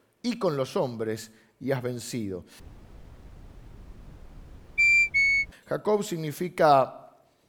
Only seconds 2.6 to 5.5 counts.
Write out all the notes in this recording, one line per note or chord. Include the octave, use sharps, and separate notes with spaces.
D7
C#7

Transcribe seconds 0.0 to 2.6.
y con los hombres y has vencido.